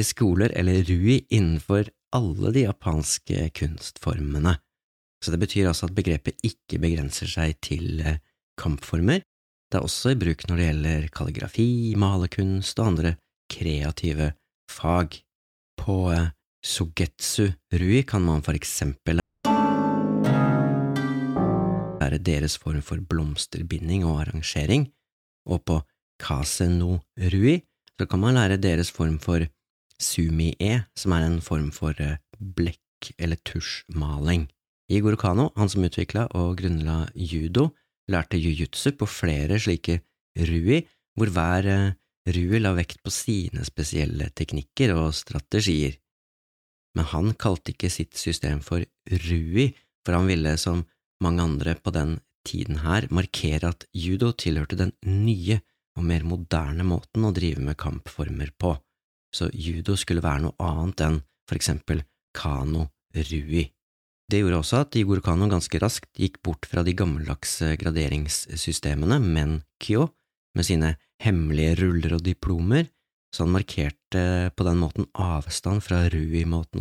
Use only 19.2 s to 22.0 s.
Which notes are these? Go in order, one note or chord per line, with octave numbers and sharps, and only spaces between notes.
G#1 A3 C#4 D4
C#3 D#4
C4 G4
A1 F#3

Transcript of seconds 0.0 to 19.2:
skoler eller rui innenfor alle de japanske kunstformene, så det betyr altså at begrepet ikke begrenser seg til eh, kampformer, det er også i bruk når det gjelder kalligrafi, malerkunst og andre kreative fag. På Sugetsu Sogetsu Rui kan man for eksempel